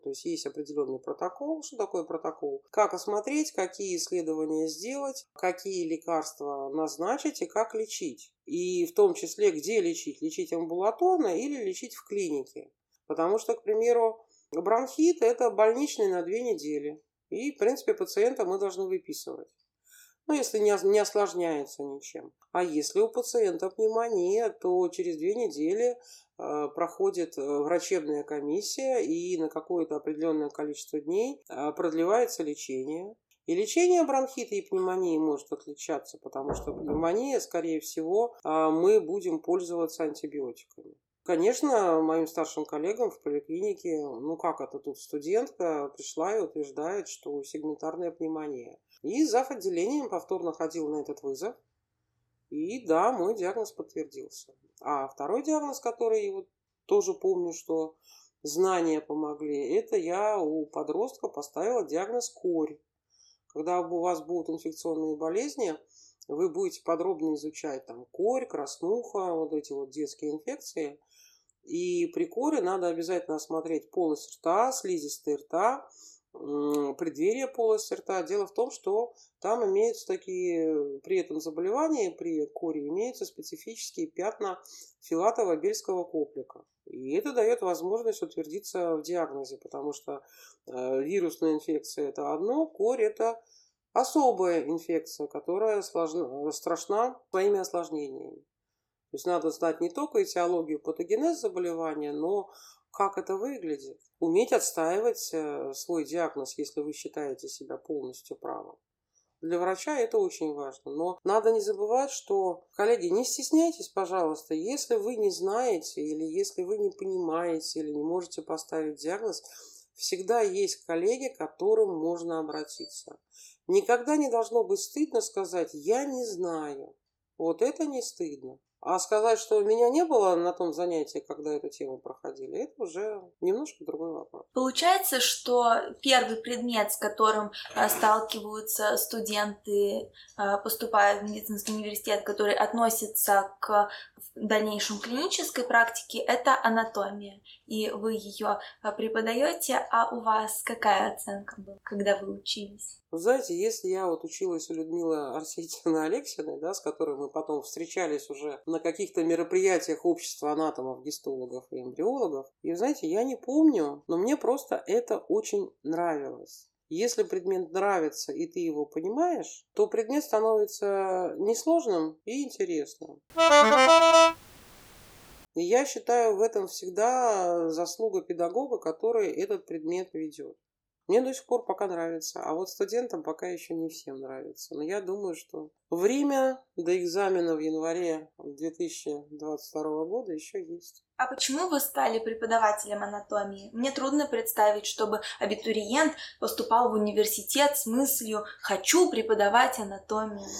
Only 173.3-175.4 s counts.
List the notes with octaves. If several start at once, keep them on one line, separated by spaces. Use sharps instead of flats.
E4
D4
A3
D4
C4
E4
E4
E4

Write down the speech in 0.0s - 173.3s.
То есть есть определенный протокол. Что такое протокол? Как осмотреть, какие исследования сделать, какие лекарства назначить и как лечить. И в том числе, где лечить. Лечить амбулаторно или лечить в клинике. Потому что, к примеру, бронхит– это больничный на две недели. И, в принципе, пациента мы должны выписывать. Ну, если не, осложняется ничем. А если у пациента пневмония, то через две недели э, проходит э, врачебная комиссия и на какое-то определенное количество дней э, продлевается лечение. И лечение бронхита и пневмонии может отличаться, потому что пневмония, скорее всего, мы будем пользоваться антибиотиками. Конечно, моим старшим коллегам в поликлинике, ну как это тут студентка пришла и утверждает, что сегментарная пневмония. И зав. отделением повторно ходил на этот вызов. И да, мой диагноз подтвердился. А второй диагноз, который вот тоже помню, что знания помогли, это я у подростка поставила диагноз корь. Когда у вас будут инфекционные болезни, вы будете подробно изучать там корь, краснуха, вот эти вот детские инфекции. И при коре надо обязательно осмотреть полость рта, слизистые рта, преддверие полости рта. Дело в том, что там имеются такие, при этом заболевании, при коре, имеются специфические пятна филатово-бельского коплика. И это дает возможность утвердиться в диагнозе, потому что э, вирусная инфекция это одно, корь это особая инфекция, которая сложна, страшна своими осложнениями. То есть надо знать не только этиологию патогенез заболевания, но как это выглядит. Уметь отстаивать э, свой диагноз, если вы считаете себя полностью правым. Для врача это очень важно. Но надо не забывать, что, коллеги, не стесняйтесь, пожалуйста, если вы не знаете или если вы не понимаете или не можете поставить диагноз, всегда есть коллеги, к которым можно обратиться. Никогда не должно быть стыдно сказать «я не знаю». Вот это не стыдно. А сказать, что меня не было на том занятии, когда эту тему проходили, это уже немножко другой вопрос. Получается, что первый предмет, с которым а, сталкиваются студенты, а, поступая в медицинский университет, который относится к дальнейшем клинической практике, это анатомия. И вы ее а, преподаете, а у вас какая оценка была, когда вы учились? Знаете, если я вот училась у Людмилы Арсентьевны Алексиной, да, с которой мы потом встречались уже на каких-то мероприятиях общества анатомов, гистологов и эмбриологов, и, знаете, я не помню, но мне просто это очень нравилось. Если предмет нравится и ты его понимаешь, то предмет становится несложным и интересным.